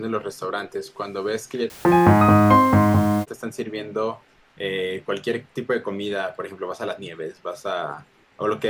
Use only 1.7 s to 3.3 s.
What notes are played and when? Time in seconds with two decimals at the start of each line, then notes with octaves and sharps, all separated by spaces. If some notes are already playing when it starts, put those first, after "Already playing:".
1.85 F3
1.92 G#5
2.06 G#2
2.21 D#6
2.28 G#2
2.50 C4 C6
2.73 G#2
2.94 G#2